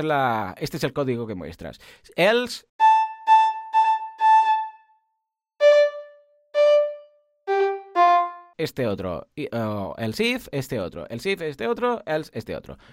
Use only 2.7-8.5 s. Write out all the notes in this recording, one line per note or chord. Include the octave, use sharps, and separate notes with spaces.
A5
A5
A5
A5
D5
D5
G4
F4